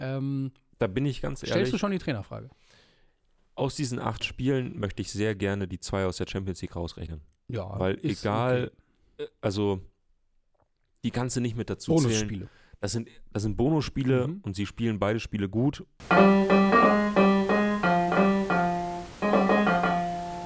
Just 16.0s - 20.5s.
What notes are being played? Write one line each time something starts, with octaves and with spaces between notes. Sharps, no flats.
F3
G3
G3
A#3
G#3
G3
G#3
F3
F3
G3
F3
G#3
G3
G#3
F3
F3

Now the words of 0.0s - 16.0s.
Ähm, Da bin ich ganz ehrlich. stellst du schon die Trainerfrage? Aus diesen acht Spielen möchte ich sehr gerne die zwei aus der Champions League rausrechnen. Ja. Weil egal, okay. äh, also die kannst du nicht mit dazu zählen. Bonusspiele. Das sind, das sind Bonusspiele Mhm. und sie spielen beide Spiele gut